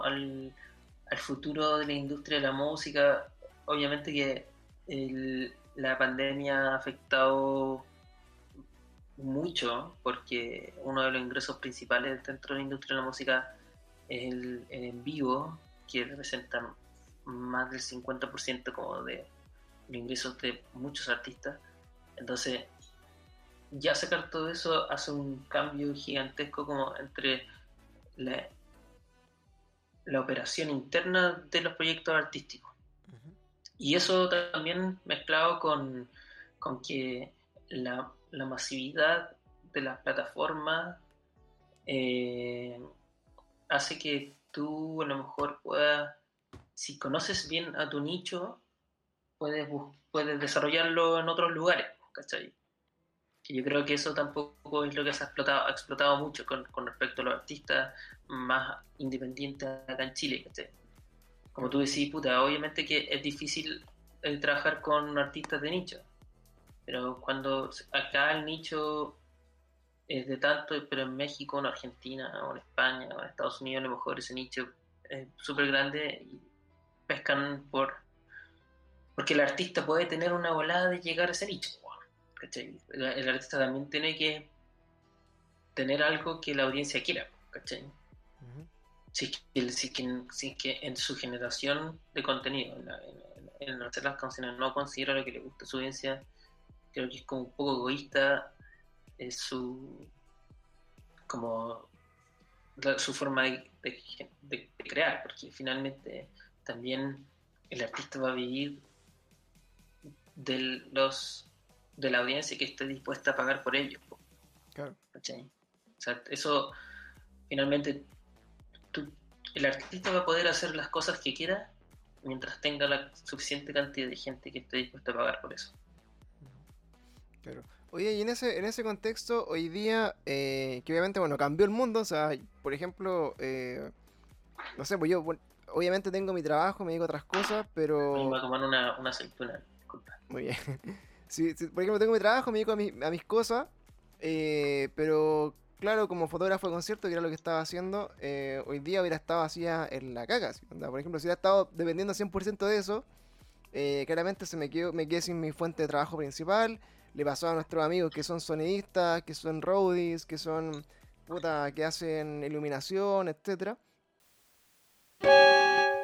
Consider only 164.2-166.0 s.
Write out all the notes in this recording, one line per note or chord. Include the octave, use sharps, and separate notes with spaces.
G4 C#5 G#5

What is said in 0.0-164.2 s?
al, futuro de la industria de la música. Obviamente que la pandemia ha afectado mucho porque uno de los ingresos principales dentro de la industria de la música es el, en vivo, que representa más del 50% como de los ingresos de muchos artistas. Entonces, ya sacar todo eso hace un cambio gigantesco como entre la, operación interna de los proyectos artísticos. Y eso también mezclado con, que la, masividad de las plataformas eh, hace que tú a lo mejor puedas, si conoces bien a tu nicho, puedes, puedes desarrollarlo en otros lugares, ¿cachai? yo creo que eso tampoco es lo que se ha explotado, ha explotado mucho con, respecto a los artistas más independientes acá en Chile. Como tú decís, puta, obviamente que es difícil el trabajar con artistas de nicho, pero cuando acá el nicho es de tanto, pero en México, en Argentina, o en España, o en Estados Unidos, a lo mejor ese nicho es súper grande y pescan por... Porque el artista puede tener una volada de llegar a ese nicho el, artista también tiene que tener algo que la audiencia quiera, ¿cachai? Si, que, en su generación de contenido, en, hacer las canciones, no considera lo que le gusta a su audiencia, creo que es como un poco egoísta es su como su forma de, crear, porque finalmente también el artista va a vivir de los de la audiencia que esté dispuesta a pagar por ello. Claro. O sea, eso finalmente el artista va a poder hacer las cosas que quiera mientras tenga la suficiente cantidad de gente que esté dispuesta a pagar por eso. Claro. Oye, y en ese, en ese contexto, hoy día, eh, que obviamente, bueno, cambió el mundo, o sea, por ejemplo, eh, no sé, pues yo, obviamente tengo mi trabajo, me digo otras cosas, pero... Voy a tomar una, una aceituna, disculpa. Muy bien. Si, por ejemplo, tengo mi trabajo, me dedico a, mis cosas, eh, pero claro, como fotógrafo de concierto, que era lo que estaba haciendo, eh, hoy día hubiera estado así en la caca. Por ejemplo, si hubiera estado dependiendo 100% de eso, eh, claramente se me, quedó, me quedé sin mi fuente de trabajo principal. Le pasó a nuestros amigos que son sonidistas, que son roadies, que son puta, que hacen iluminación, etcétera,